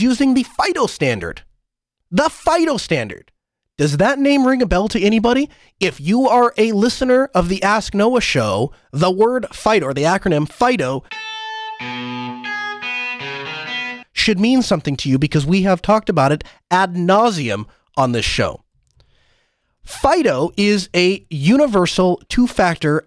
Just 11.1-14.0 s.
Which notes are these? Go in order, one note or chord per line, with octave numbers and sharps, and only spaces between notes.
A4
B2
G#4
B3
C#3
D#3
B3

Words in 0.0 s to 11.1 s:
using the FIDO standard. The FIDO standard. Does that name ring a bell to anybody? If you are a listener of the Ask Noah show, the word FIDO or the acronym FIDO